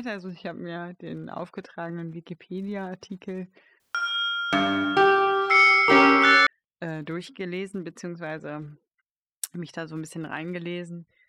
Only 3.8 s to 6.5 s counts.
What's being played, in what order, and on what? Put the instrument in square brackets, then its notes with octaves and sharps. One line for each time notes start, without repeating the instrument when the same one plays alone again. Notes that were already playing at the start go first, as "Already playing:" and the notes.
[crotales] F6
[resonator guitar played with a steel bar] G2
G4
[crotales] E6 C7 C#7
[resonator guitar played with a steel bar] C#4 G4 A#4 [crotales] D6
[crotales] E6 F#6 A6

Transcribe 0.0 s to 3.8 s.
Also ich habe mir den aufgetragenen Wikipedia-Artikel